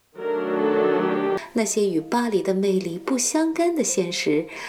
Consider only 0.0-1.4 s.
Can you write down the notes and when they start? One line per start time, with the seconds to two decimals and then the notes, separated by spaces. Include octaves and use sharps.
0.17 D#3 F#3 A3 D4 A#4
0.61 A4
1.05 G4